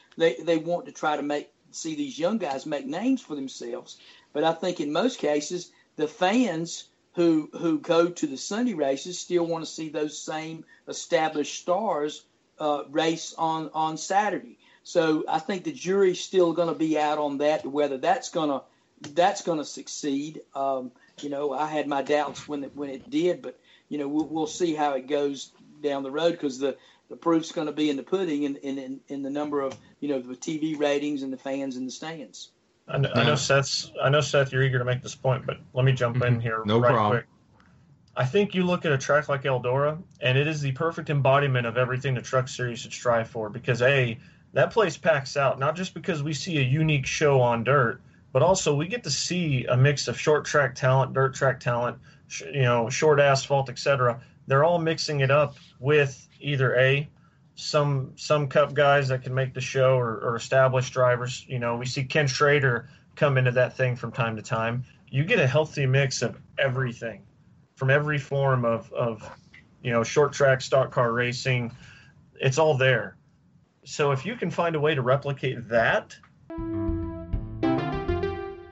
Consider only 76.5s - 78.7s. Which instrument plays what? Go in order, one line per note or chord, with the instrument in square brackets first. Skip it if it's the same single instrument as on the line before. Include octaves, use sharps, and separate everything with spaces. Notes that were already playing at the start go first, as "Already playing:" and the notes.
Already playing: [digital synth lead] E4
[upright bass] A2
G2
F2
F2
A2
[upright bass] C3 [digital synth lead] E4
[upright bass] D3 [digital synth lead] F4
[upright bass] E2 [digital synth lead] G4
[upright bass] F2 [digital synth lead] F4
[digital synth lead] G4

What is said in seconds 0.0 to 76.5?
They they want to try to make see these young guys make names for themselves. But I think in most cases the fans who who go to the Sunday races still want to see those same established stars uh, race on on Saturday. So I think the jury's still going to be out on that whether that's going to that's going to succeed. Um, you know, I had my doubts when it, when it did, but you know we'll, we'll see how it goes down the road because the the proof's going to be in the pudding and in, in, in the number of you know the TV ratings and the fans in the stands. I know, I know Seth's. I know Seth. You're eager to make this point, but let me jump in here. No right problem. Quick. I think you look at a track like Eldora, and it is the perfect embodiment of everything the Truck Series should strive for. Because a that place packs out not just because we see a unique show on dirt, but also we get to see a mix of short track talent, dirt track talent, sh- you know, short asphalt, etc. They're all mixing it up with either a some some cup guys that can make the show or, or established drivers. You know, we see Ken Schrader come into that thing from time to time. You get a healthy mix of everything from every form of, of you know short track stock car racing. It's all there. So if you can find a way to replicate that